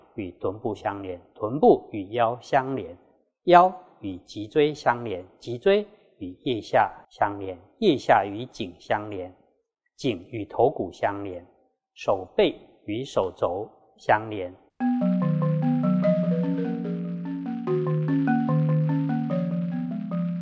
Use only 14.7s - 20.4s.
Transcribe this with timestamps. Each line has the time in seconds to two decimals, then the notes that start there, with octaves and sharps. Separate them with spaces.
14.80 B3
15.01 F#3
15.22 D#3
15.42 D#3
15.62 B3
15.83 F#3
16.03 F3 D#5
16.23 F3
16.31 B4
16.43 C#4
16.58 A#4
16.65 A#3
16.84 F3 G#4
17.05 F3
17.25 C#4
17.46 A#3
17.67 D#3 F#4
17.87 D#3
18.08 C#4
18.27 A#3
18.48 D#3
18.69 D#3
18.89 C#4
19.09 A#3
19.30 F3 C#5
19.51 F3
19.72 B3
19.91 G#3
20.11 F3